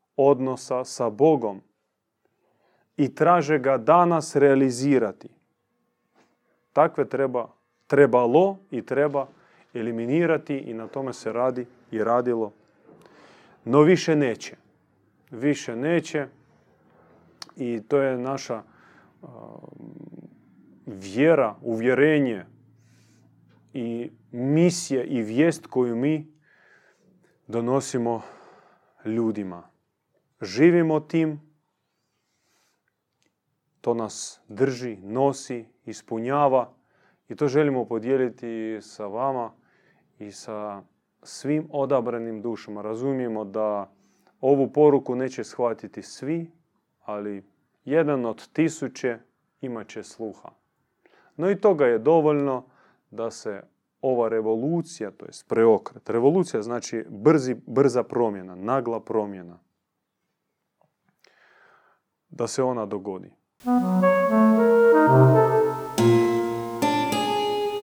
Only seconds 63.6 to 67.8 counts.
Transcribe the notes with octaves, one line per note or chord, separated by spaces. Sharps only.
B3
F#3
C#5
A3
A#4
D#4
C3
A4
A#2
D4
G#4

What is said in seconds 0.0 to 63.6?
odnosa sa Bogom i traže ga danas realizirati. Takve treba, trebalo i treba eliminirati i na tome se radi i radilo. No više neće. Više neće i to je naša vjera, uvjerenje i misija i vijest koju mi donosimo ljudima. Živimo tim, to nas drži, nosi, ispunjava i to želimo podijeliti sa vama i sa svim odabranim dušama. Razumijemo da ovu poruku neće shvatiti svi, ali jedan od tisuće imat će sluha. No i toga je dovoljno da se ova revolucija, to je preokret. Revolucija znači brzi, brza promjena, nagla promjena. Da se ona dogodi.